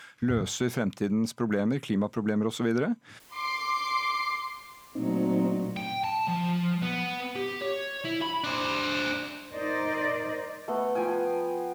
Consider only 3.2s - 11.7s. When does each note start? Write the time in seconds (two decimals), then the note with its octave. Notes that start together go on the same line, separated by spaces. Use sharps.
3.33 C6 D6 C7
4.95 A#2 F#3 A3 C4 D#4
5.77 G5
6.04 A5
6.28 F3
6.82 B3
7.35 G4
7.61 C#5
8.04 E4
8.22 B5
8.44 D4 C5
9.53 D#4 A#4 C5 D5 D#5
10.68 A3 B3
10.95 F3 G5 G#5